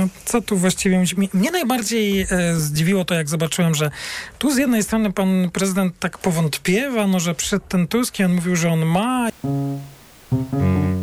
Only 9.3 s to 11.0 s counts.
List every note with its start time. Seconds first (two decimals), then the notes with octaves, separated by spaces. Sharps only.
9.44 C#3
10.32 C3
10.52 C#3
10.60 F#2
10.75 D3